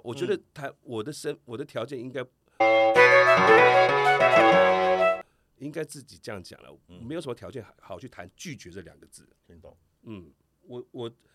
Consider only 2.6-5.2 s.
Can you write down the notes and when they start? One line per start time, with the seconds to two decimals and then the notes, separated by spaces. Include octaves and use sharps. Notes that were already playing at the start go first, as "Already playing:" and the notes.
Already playing: A2
2.95 B2 B4
3.11 C#5
3.26 E5
3.37 F#2
3.47 A2 A4
3.58 B2 B4
3.73 C#5
3.89 C#3
4.05 F#5
4.20 B2 E5
4.31 E5
4.36 A2 C#5
4.52 F#2
4.83 C#5
4.98 E5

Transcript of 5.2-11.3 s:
应该自己这样讲了，没有什么条件好好去谈拒绝这两个字。听懂？嗯，我我